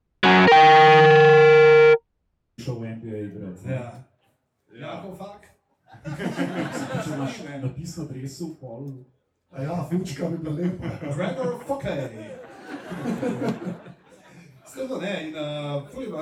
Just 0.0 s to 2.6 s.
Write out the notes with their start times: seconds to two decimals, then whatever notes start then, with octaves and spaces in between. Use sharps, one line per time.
0.24 F#2 F#3
0.48 A#4 G5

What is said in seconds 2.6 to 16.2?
šel v NBA igrati. ne. Ja. Jako fak? Če imaš napis na dresu, pol. a ja, fučka bi bila lepa. Gregor Fokej. Skratka, ne, in uh, ful,